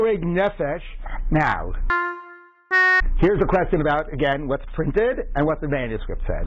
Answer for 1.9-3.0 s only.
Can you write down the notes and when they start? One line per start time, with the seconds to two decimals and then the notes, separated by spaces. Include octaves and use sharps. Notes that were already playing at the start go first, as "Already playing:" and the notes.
Already playing: F4
2.72 F#4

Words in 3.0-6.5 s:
here's the question about, again, what's printed and what the manuscript says.